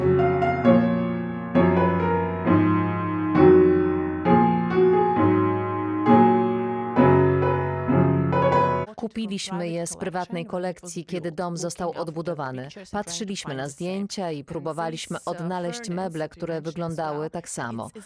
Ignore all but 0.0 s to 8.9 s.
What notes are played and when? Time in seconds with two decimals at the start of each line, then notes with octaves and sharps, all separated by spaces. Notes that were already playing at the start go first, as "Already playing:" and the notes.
Already playing: F2 C#3 F#3 F#4
0.19 F5
0.42 F5
0.64 A#2 F3 C#5
1.55 F#2 F3 C#5
1.77 B4
2.00 A#4
2.45 G#2 F3
3.35 F2 D#3 F#3 F#4
4.25 A#2 F3 G#4
4.70 F#4
4.93 G#4
5.16 G#2 F#3
6.06 A#2 F#3 G#4
6.96 F#2 C#3 F#3 B4
7.42 B4
7.88 F#2 C#3 F3
8.32 B4
8.42 C#5
8.52 B4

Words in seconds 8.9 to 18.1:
Kupiliśmy je z prywatnej kolekcji, kiedy dom został odbudowany. Patrzyliśmy na zdjęcia i próbowaliśmy odnaleźć meble, które wyglądały tak samo.